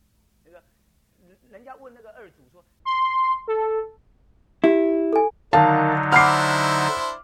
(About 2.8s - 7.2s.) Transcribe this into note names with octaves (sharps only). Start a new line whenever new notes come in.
C6
A4
E4 G4
A4 G#5
D3 D#3 F#3 D#4 F5 A5
D4 E4 C5 F#5 B5 D6 F6 C7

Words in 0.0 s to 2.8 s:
那个人人家问那个二祖说。